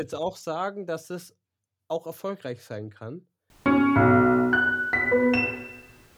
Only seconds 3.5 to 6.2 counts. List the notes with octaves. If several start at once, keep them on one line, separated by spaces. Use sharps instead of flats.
C#4
B1
F#6
B6
B3
E7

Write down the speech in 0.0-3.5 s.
jetzt auch sagen, dass es auch erfolgreich sein kann.